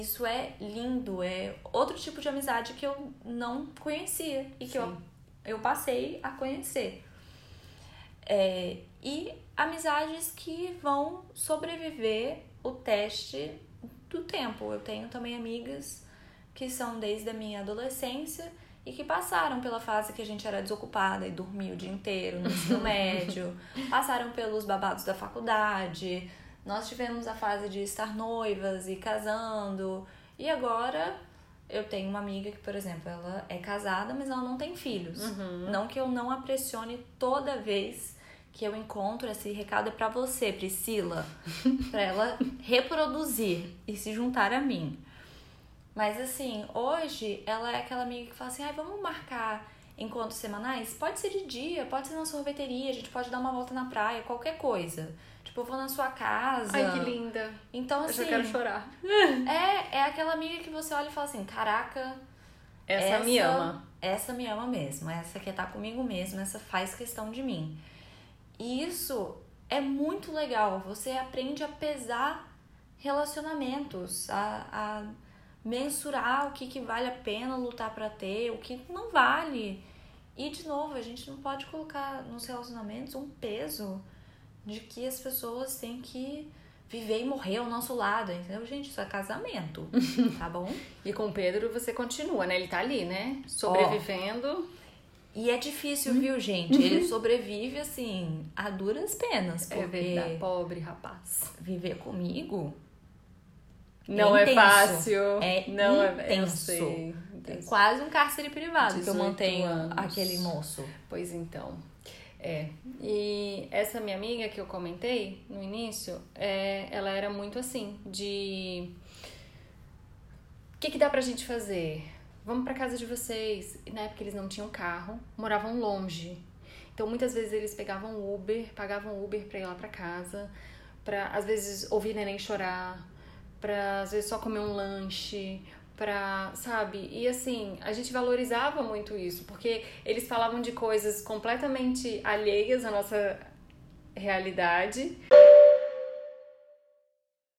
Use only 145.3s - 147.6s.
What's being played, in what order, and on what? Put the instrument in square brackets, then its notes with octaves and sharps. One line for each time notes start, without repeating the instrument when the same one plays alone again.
[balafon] C5 D5